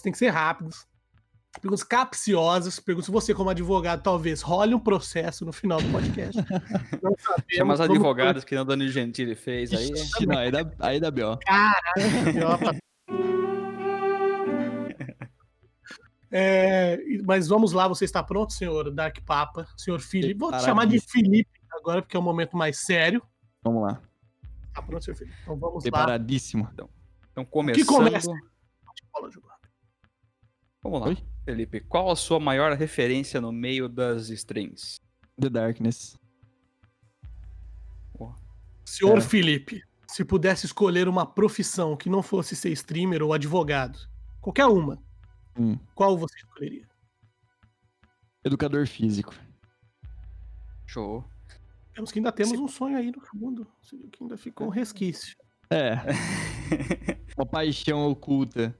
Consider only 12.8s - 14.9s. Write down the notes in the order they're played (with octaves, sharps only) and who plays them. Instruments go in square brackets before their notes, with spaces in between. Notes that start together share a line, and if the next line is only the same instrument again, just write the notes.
[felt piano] A#2 G3 A#3 [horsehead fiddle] F#4
[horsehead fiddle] G4
G4
[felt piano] A#2 G3 B3 [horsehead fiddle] D4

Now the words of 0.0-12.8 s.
tem que ser rápidas. Perguntas capciosas, perguntas você como advogado talvez role um processo no final do podcast. Não Chama os vamos advogados que não o Dani Gentili fez aí. Ixi, não, aí dá, aí dá B.O.